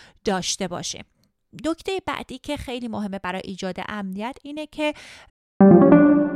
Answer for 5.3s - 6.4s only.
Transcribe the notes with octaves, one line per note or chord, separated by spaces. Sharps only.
G3
F3
C#4
D4